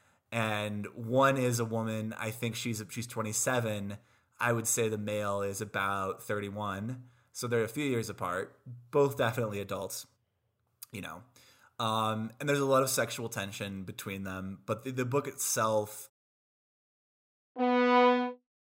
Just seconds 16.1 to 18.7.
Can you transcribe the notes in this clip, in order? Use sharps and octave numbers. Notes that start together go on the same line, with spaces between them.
B3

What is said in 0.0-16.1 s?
And one is a woman. I think she's she's 27. I would say the male is about 31. So they're a few years apart. Both definitely adults. You know. Um, and there's a lot of sexual tension between them, but the, the book itself,